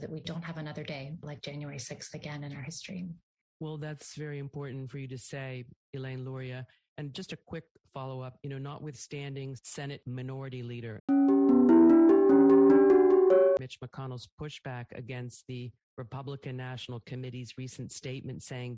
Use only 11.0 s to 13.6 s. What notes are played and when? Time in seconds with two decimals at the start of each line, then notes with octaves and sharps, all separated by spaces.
11.09 C#4
11.28 G4
11.49 B3
11.69 E4
11.90 D4
12.09 G4
12.29 C#4
12.50 G4
12.70 D4
12.90 F#4
13.10 G4
13.30 C#5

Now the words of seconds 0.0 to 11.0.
that we don't have another day like January 6th again in our history. Well, that's very important for you to say, Elaine Luria. And just a quick follow up, you know, notwithstanding Senate Minority Leader